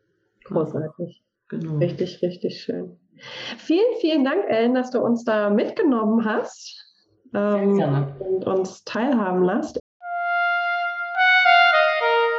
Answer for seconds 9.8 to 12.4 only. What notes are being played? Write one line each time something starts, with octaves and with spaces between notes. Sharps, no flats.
F5
F#5
F5
D#5
A#4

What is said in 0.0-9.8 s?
Großartig. Genau. Richtig, richtig schön. Vielen, vielen Dank, Ellen, dass du uns da mitgenommen hast ähm, und uns teilhaben lässt.